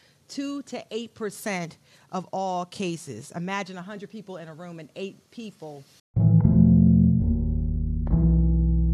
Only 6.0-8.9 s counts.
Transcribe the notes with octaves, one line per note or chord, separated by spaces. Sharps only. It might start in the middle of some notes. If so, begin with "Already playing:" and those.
A2 D#3 E3
E2 B2 F3 A3
F#1 D#2 A#2
B1 F#2 E3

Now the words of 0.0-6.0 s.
2 to 8 percent of all cases. Imagine 100 people in a room and 8 people